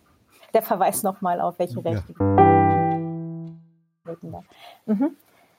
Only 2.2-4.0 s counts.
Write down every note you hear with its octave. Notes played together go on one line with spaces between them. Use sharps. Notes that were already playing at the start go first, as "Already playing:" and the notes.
Already playing: G2
E3 G4
E3